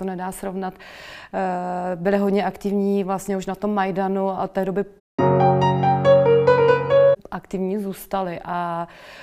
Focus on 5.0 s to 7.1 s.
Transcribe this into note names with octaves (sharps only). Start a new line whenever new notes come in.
F#2 C#3 F#3 A#5
G5
A#5
G5
C#5
A#4
B4
A#4
B4
C#5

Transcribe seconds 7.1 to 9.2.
aktivní zůstali. A